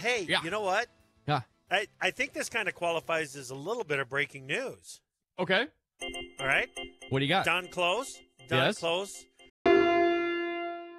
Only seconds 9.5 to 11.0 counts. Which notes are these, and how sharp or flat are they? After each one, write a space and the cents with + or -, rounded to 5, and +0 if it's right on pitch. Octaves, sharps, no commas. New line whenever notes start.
F4 -30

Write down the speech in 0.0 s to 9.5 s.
Hey, Yeah. you know what? Yeah. I, I think this kind of qualifies as a little bit of breaking news. Okay. All right? What do you got? Don Close. Don Yes? Close,